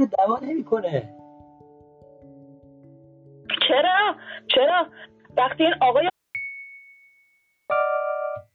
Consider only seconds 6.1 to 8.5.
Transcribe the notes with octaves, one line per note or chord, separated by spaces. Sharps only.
C#7
D5 D#5 F#5 D6 F6